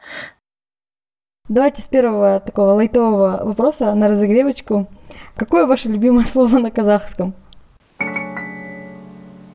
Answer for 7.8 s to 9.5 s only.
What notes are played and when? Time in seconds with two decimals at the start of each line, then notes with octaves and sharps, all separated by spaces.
7.99 C#3 F#3 A3 D4 A4 C#7
8.07 B6
8.16 C#7
8.37 B6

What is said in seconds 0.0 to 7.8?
Давайте с первого такого лайтового вопроса на разогревочку. Какое ваше любимое слово на казахском?